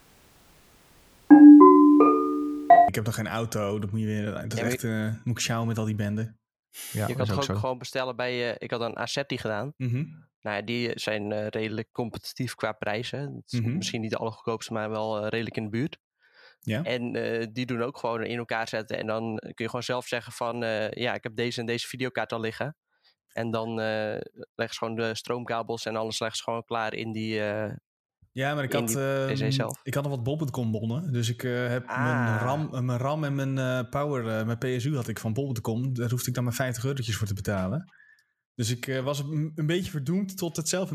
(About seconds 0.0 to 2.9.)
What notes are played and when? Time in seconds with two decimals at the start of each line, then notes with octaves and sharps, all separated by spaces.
1.31 D4
1.60 F#4
2.00 A4
2.70 F5